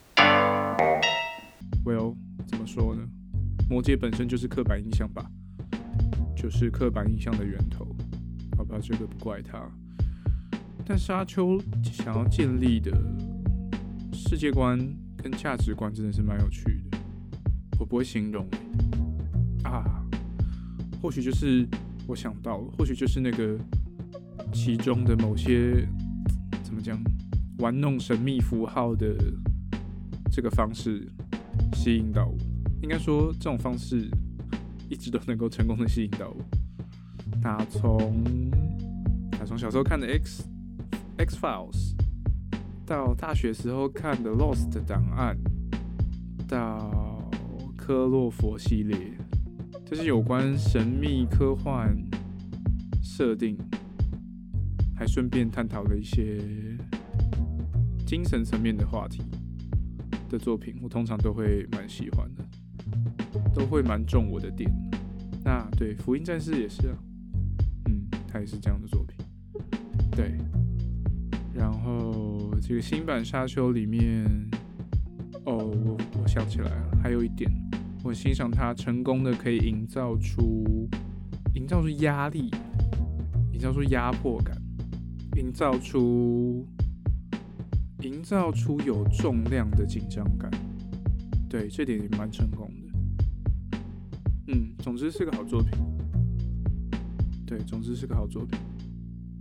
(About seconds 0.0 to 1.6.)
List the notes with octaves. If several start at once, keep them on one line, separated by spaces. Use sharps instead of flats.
G2 D3 B3 C#5 D5 F5
D#2
E5 A#5